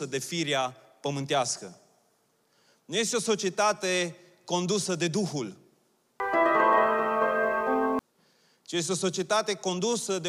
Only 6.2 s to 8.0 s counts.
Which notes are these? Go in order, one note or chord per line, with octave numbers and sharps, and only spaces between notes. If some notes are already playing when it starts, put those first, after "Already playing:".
Already playing: G4 B4
E4 E5
D#5
A3
C5
A3 D#5
A3
A3 C5
A3
C4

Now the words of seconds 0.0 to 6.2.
de firea pământească. Nu este o societate condusă de Duhul,